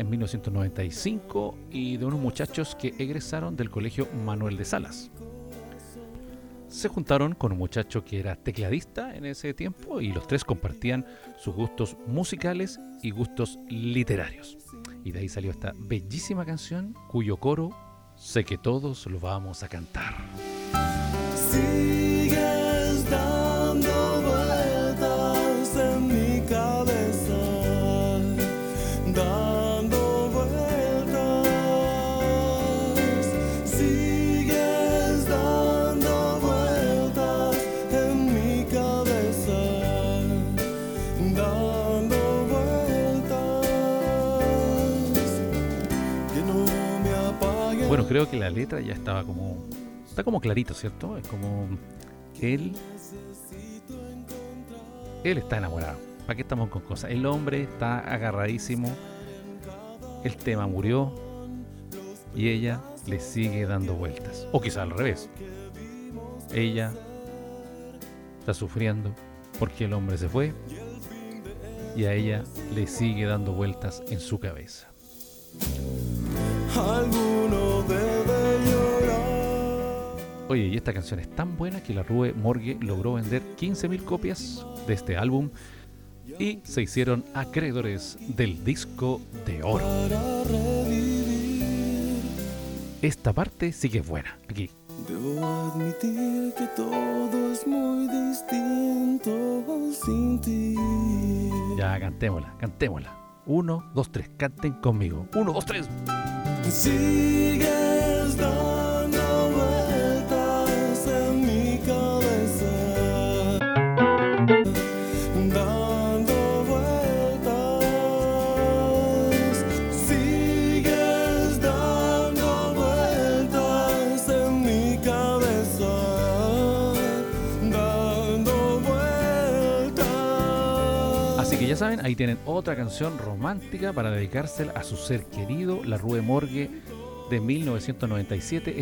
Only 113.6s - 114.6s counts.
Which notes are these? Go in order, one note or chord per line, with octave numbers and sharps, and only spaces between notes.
C#4
C#3
F2 B3 B4
F#3 B3
A#2 G4
A#3 A4 F5